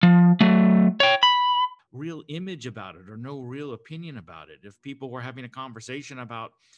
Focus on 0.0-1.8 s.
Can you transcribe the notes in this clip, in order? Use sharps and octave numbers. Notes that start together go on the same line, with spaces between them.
F3
F#3 A3
C#5 G5
B5